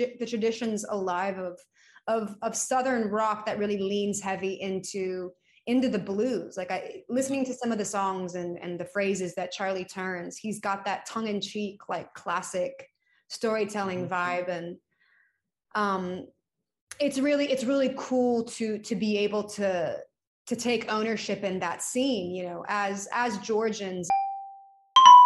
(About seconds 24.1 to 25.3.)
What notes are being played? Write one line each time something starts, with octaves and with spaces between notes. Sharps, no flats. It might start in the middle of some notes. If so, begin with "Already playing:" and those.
Already playing: G5
C6
B5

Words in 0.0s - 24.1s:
the traditions alive of, of, of Southern rock that really leans heavy into, into the blues. Like I listening to some of the songs and, and the phrases that Charlie turns, he's got that tongue in cheek, like classic storytelling mm-hmm. vibe. And um, it's really, it's really cool to, to be able to, to take ownership in that scene, you know, as, as Georgians.